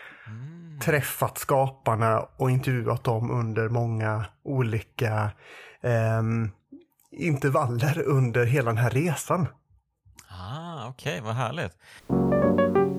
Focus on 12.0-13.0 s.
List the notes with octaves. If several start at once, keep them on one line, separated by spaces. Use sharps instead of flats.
C#2 C#3 F#3 A#3
D5
G2 F#3 A#3 C#5
C#5
C#3 F#3 G4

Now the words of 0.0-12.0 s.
mm. träffat skaparna och intervjuat dem under många olika eh, intervaller under hela den här resan. Ah, Okej, okay, vad härligt.